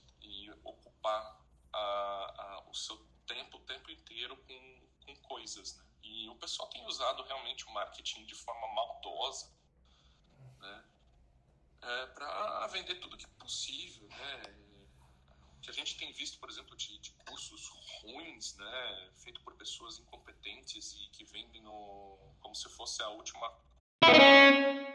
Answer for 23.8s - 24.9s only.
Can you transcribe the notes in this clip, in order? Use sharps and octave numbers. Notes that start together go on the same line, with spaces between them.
E4
B3
D#4
C#4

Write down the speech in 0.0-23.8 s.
E ocupar a, a, o seu tempo o tempo inteiro com, com coisas, né? E o pessoal tem usado realmente o marketing de forma maldosa, né? É, para vender tudo que é possível, né? Que a gente tem visto, por exemplo, de, de cursos ruins, né? Feito por pessoas incompetentes e que vendem no, como se fosse a última